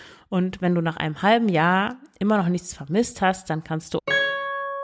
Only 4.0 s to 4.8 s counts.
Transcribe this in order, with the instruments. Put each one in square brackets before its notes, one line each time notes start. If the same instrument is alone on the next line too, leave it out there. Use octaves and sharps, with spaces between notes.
[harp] C#5 G#6